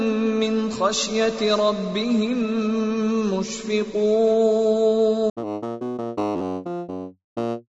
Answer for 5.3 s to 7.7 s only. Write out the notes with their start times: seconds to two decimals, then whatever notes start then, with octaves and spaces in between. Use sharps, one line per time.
5.37 A#2
5.44 G#2
5.62 A#2
5.81 B2
5.98 A#2
6.17 G#2
6.35 F2
6.41 F#2
6.65 F3
6.89 F#2
7.37 A#2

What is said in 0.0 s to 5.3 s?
من خشية ربهم مشفقون